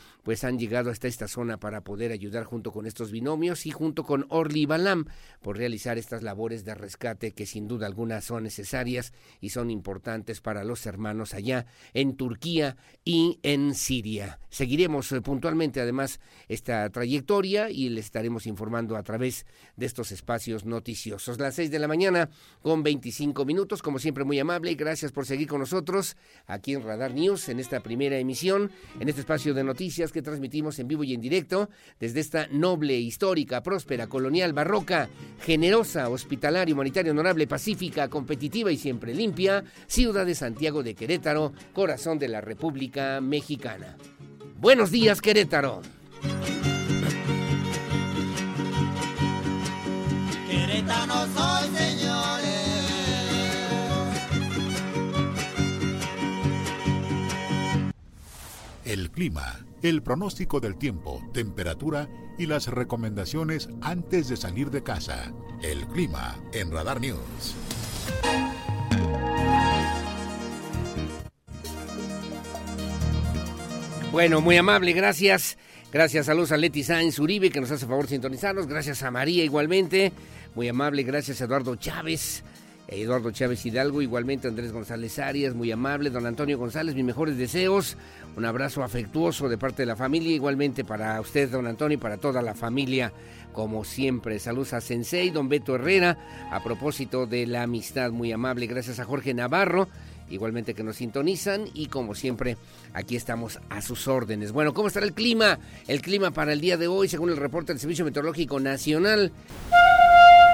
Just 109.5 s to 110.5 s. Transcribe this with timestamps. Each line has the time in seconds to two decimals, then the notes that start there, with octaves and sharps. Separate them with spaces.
109.72 F5
109.84 F#5
109.96 F5
110.10 F5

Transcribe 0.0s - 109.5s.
pues han llegado hasta esta zona para poder ayudar junto con estos binomios y junto con Orly Balam por realizar estas labores de rescate que sin duda alguna son necesarias y son importantes para los hermanos allá en Turquía y en Siria. Seguiremos eh, puntualmente además esta trayectoria y les estaremos informando a través de estos espacios noticiosos. Las seis de la mañana con 25 minutos, como siempre muy amable y gracias por seguir con nosotros aquí en Radar News en esta primera emisión, en este espacio de noticias que transmitimos en vivo y en directo desde esta noble, histórica, próspera, colonial, barroca, generosa, hospitalaria, humanitaria, honorable, pacífica, competitiva y siempre limpia, ciudad de Santiago de Querétaro, corazón de la República Mexicana. Buenos días, Querétaro. Querétaro soy, señores. El clima, el pronóstico del tiempo, temperatura y las recomendaciones antes de salir de casa. El clima en Radar News. Bueno, muy amable, gracias. Gracias, saludos a Leti Sáenz Uribe, que nos hace favor sintonizarnos. Gracias a María, igualmente. Muy amable, gracias a Eduardo Chávez. Eduardo Chávez Hidalgo, igualmente Andrés González Arias, muy amable, don Antonio González, mis mejores deseos, un abrazo afectuoso de parte de la familia, igualmente para usted, don Antonio, y para toda la familia, como siempre. Saludos a Sensei, don Beto Herrera, a propósito de la amistad, muy amable, gracias a Jorge Navarro, igualmente que nos sintonizan y como siempre aquí estamos a sus órdenes. Bueno, ¿cómo estará el clima? El clima para el día de hoy, según el reporte del Servicio Meteorológico Nacional,